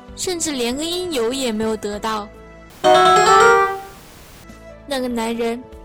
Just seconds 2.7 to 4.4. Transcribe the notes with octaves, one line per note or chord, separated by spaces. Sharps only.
D#4 F#4
E4
E4
G#4
G4 A4
A#4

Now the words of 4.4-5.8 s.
那个男人，